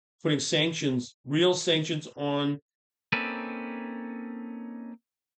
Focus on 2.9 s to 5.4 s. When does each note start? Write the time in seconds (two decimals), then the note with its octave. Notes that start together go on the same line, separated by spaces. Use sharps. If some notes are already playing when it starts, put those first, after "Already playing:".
3.12 A#3 C4 C#4 D#4 A4 B4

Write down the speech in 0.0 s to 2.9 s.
putting sanctions, real sanctions on